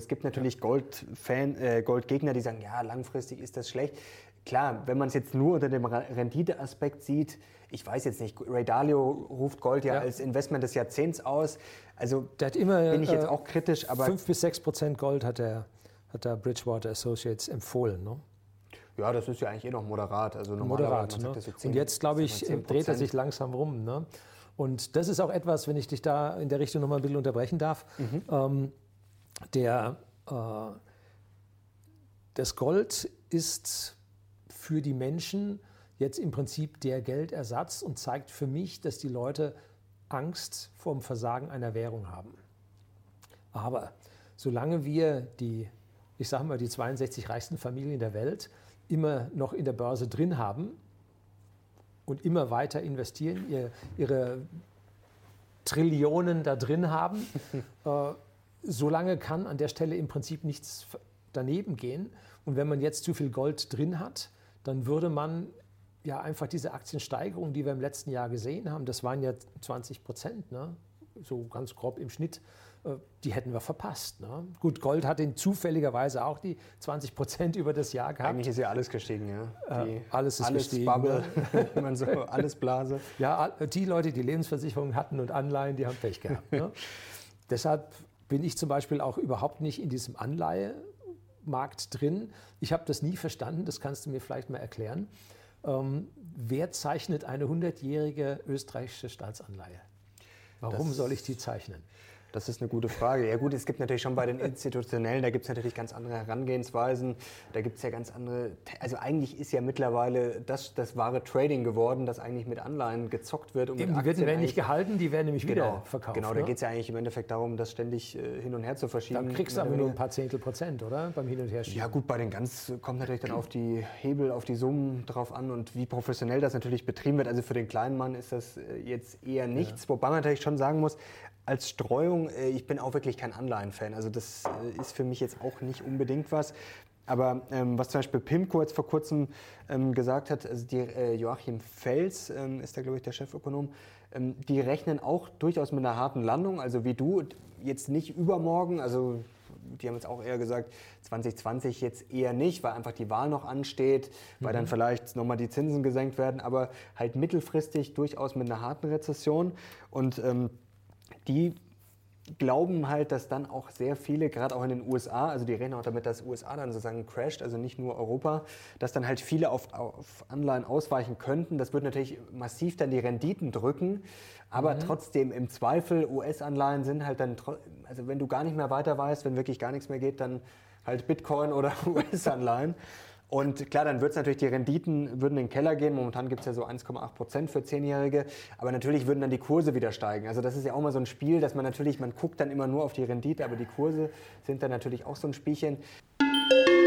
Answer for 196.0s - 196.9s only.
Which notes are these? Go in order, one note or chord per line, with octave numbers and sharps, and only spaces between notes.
C#4
G7
C5
F4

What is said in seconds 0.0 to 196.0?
Es gibt natürlich Gold-Fan, äh, Goldgegner, die sagen, ja, langfristig ist das schlecht. Klar, wenn man es jetzt nur unter dem Renditeaspekt sieht, ich weiß jetzt nicht, Ray Dalio ruft Gold ja, ja. als Investment des Jahrzehnts aus. Also der hat immer, bin ich jetzt äh, auch kritisch, aber 5 bis 6 Prozent Gold hat der, hat der Bridgewater Associates empfohlen. Ne? Ja, das ist ja eigentlich eh noch moderat. Also moderat. Ne? So 10, und jetzt, glaube ich, dreht er sich langsam rum. Ne? Und das ist auch etwas, wenn ich dich da in der Richtung nochmal ein bisschen unterbrechen darf. Mhm. Ähm, der, äh, das Gold ist für die Menschen jetzt im Prinzip der Geldersatz und zeigt für mich, dass die Leute Angst vor dem Versagen einer Währung haben. Aber solange wir die, ich sage mal, die 62 reichsten Familien der Welt immer noch in der Börse drin haben und immer weiter investieren, ihr, ihre Trillionen da drin haben, äh, solange kann an der Stelle im Prinzip nichts daneben gehen. Und wenn man jetzt zu viel Gold drin hat, dann würde man ja einfach diese Aktiensteigerung, die wir im letzten Jahr gesehen haben, das waren ja 20 Prozent, ne? so ganz grob im Schnitt, äh, die hätten wir verpasst. Ne? Gut, Gold hat in zufälligerweise auch die 20 Prozent über das Jahr gehabt. Eigentlich ist ja alles gestiegen, ja. Die, äh, alles ist alles gestiegen. Bubble, ne? man so, alles Blase. Ja, die Leute, die Lebensversicherungen hatten und Anleihen, die haben Pech gehabt. Ne? Deshalb bin ich zum Beispiel auch überhaupt nicht in diesem Anleihemarkt drin. Ich habe das nie verstanden, das kannst du mir vielleicht mal erklären. Ähm, wer zeichnet eine 100-jährige österreichische Staatsanleihe? Warum das soll ich die zeichnen? Das ist eine gute Frage. Ja gut, es gibt natürlich schon bei den Institutionellen, da gibt es natürlich ganz andere Herangehensweisen. Da gibt es ja ganz andere, also eigentlich ist ja mittlerweile das das wahre Trading geworden, dass eigentlich mit Anleihen gezockt wird. Und die werden, werden nicht gehalten, die werden nämlich genau, wieder verkauft. Genau, da ne? geht es ja eigentlich im Endeffekt darum, das ständig äh, hin und her zu verschieben. Da kriegst du aber nur ein paar Zehntel Prozent, oder? Beim Hin- und Herschieben. Ja gut, bei den ganz kommt natürlich dann auf die Hebel, auf die Summen drauf an und wie professionell das natürlich betrieben wird. Also für den kleinen Mann ist das äh, jetzt eher nichts, ja. wobei man natürlich schon sagen muss, als Streuung, äh, ich bin auch wirklich kein Anleihen-Fan. Also das äh, ist für mich jetzt auch nicht unbedingt was. Aber ähm, was zum Beispiel Pimco jetzt vor kurzem ähm, gesagt hat, also die, äh, Joachim Fels ähm, ist da, glaube ich, der Chefökonom, ähm, die rechnen auch durchaus mit einer harten Landung, also wie du, jetzt nicht übermorgen, also die haben jetzt auch eher gesagt, 2020 jetzt eher nicht, weil einfach die Wahl noch ansteht, weil mhm. dann vielleicht nochmal die Zinsen gesenkt werden, aber halt mittelfristig durchaus mit einer harten Rezession. Und ähm, die glauben halt, dass dann auch sehr viele, gerade auch in den USA, also die reden auch damit, dass USA dann sozusagen crasht, also nicht nur Europa, dass dann halt viele auf, auf Anleihen ausweichen könnten. Das wird natürlich massiv dann die Renditen drücken, aber mhm. trotzdem im Zweifel US-Anleihen sind halt dann, also wenn du gar nicht mehr weiter weißt, wenn wirklich gar nichts mehr geht, dann halt Bitcoin oder US-Anleihen. Und klar, dann wird es natürlich, die Renditen würden in den Keller gehen. Momentan gibt es ja so 1,8 Prozent für Zehnjährige. Aber natürlich würden dann die Kurse wieder steigen. Also das ist ja auch mal so ein Spiel, dass man natürlich, man guckt dann immer nur auf die Rendite, aber die Kurse sind dann natürlich auch so ein Spielchen.